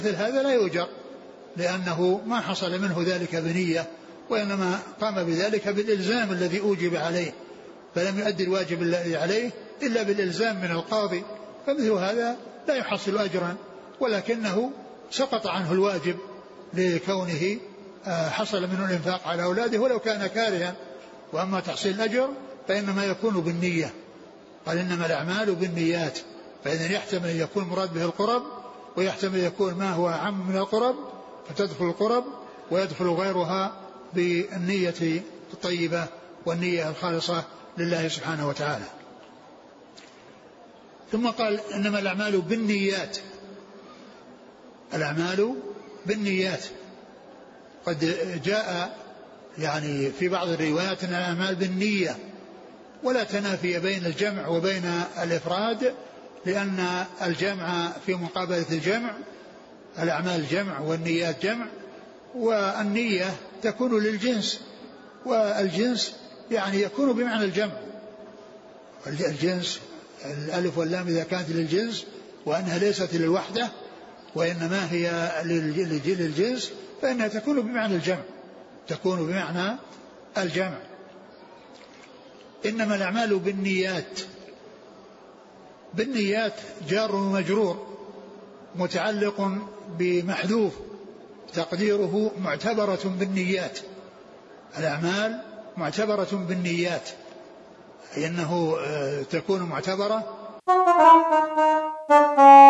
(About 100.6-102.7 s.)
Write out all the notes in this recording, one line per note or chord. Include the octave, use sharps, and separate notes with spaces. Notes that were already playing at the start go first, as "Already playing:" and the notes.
F#4
F4
D#4
E4
D#4
D#4
D4
C#4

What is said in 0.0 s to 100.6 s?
مثل هذا لا يؤجر لأنه ما حصل منه ذلك بنية وإنما قام بذلك بالإلزام الذي أوجب عليه فلم يؤدي الواجب الذي عليه إلا بالإلزام من القاضي فمثل هذا لا يحصل أجرا ولكنه سقط عنه الواجب لكونه آه، حصل منه الإنفاق على أولاده ولو كان كارها وأما تحصيل الأجر فإنما يكون بالنية قال إنما الأعمال بالنيات فإذا يحتمل أن يكون مراد به القرب ويحتمل يكون ما هو أعم من القرب فتدخل القرب ويدخل غيرها بالنية الطيبة والنية الخالصة لله سبحانه وتعالى. ثم قال إنما الأعمال بالنيات. الأعمال بالنيات. قد جاء يعني في بعض الروايات أن الأعمال بالنية ولا تنافي بين الجمع وبين الإفراد لأن الجمع في مقابلة الجمع الأعمال جمع والنيات جمع والنية تكون للجنس والجنس يعني يكون بمعنى الجمع. الجنس الألف واللام إذا كانت للجنس وأنها ليست للوحدة وإنما هي للجنس فإنها تكون بمعنى الجمع تكون بمعنى الجمع. إنما الأعمال بالنيات بالنيات جار ومجرور متعلق بمحذوف تقديره معتبرة بالنيات. الأعمال معتبرة بالنيات أي أنه آه، تكون معتبرة